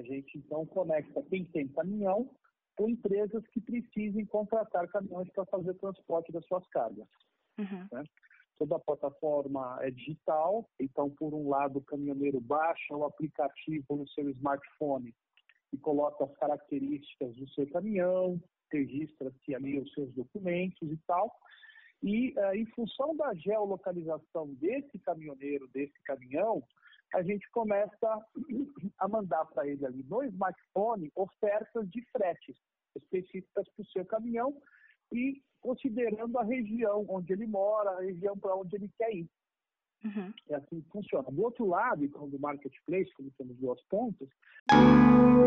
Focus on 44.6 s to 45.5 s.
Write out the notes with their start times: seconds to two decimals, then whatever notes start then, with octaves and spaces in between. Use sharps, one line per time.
44.69 D2 B3 G#5